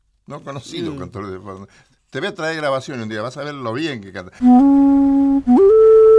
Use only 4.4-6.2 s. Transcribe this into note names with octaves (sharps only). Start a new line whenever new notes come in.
B3
C#4
B3
G4
A4